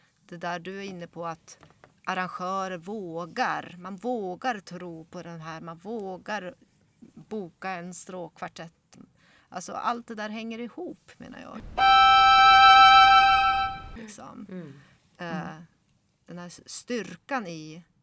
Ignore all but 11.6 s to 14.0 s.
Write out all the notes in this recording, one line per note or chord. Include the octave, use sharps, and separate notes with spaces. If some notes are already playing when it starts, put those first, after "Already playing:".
G5 E6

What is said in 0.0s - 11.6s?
det där du är inne på att arrangörer vågar. Man vågar tro på den här. Man vågar boka en stråkkvartett. Alltså allt det där hänger ihop menar jag.